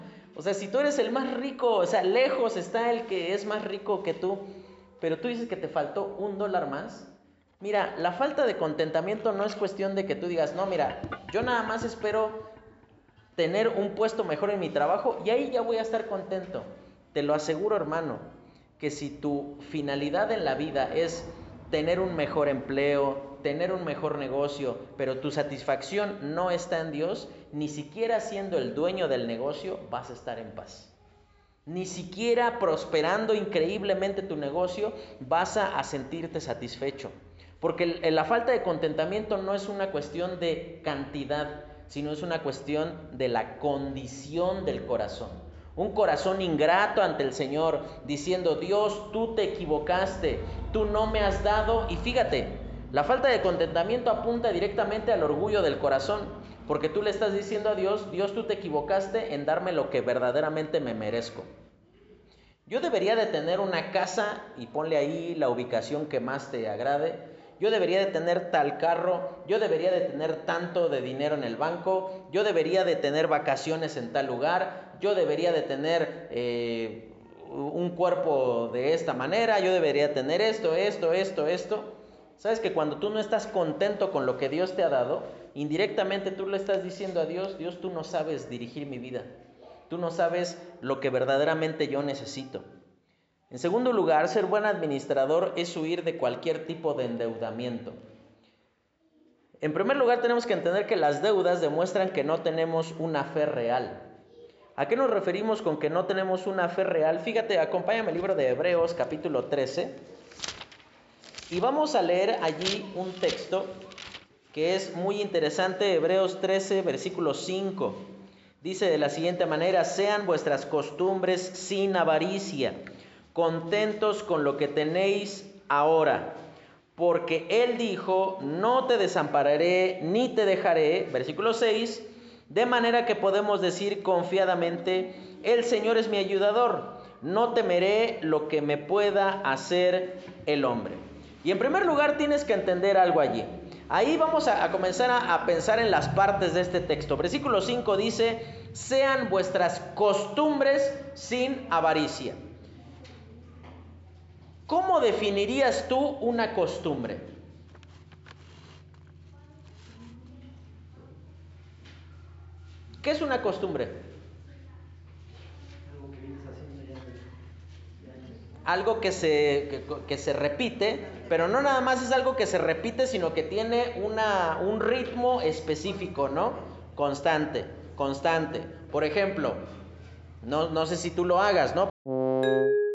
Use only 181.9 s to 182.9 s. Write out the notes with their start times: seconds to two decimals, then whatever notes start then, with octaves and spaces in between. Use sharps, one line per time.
182.07 C3
182.43 G#4